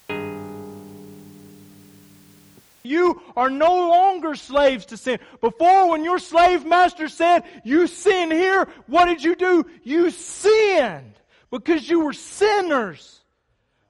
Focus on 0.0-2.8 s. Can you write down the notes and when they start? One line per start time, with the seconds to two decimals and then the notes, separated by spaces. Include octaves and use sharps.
0.09 G#1 G2 G#4 D#5 G#5 A#5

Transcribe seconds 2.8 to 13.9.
you are no longer slaves to sin. Before, when your slave master said, you sin here, what did you do? You sinned because you were sinners.